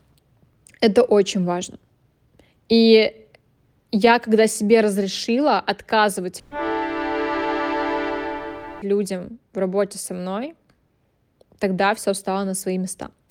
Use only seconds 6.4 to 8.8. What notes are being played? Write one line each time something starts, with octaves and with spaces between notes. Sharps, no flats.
D4 E4 G4 A4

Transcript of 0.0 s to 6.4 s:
Это очень важно. И я, когда себе разрешила отказывать